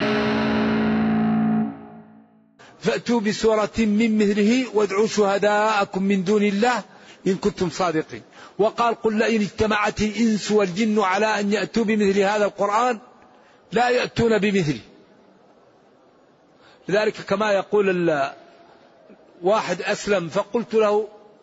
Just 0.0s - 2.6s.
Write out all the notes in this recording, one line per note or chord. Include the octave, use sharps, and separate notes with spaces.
A3 C#4 G#4 D#5